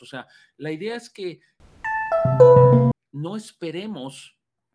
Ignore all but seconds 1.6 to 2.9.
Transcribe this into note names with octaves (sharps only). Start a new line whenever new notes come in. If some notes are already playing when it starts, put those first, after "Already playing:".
A5
E5
C3
B4
C3
A#3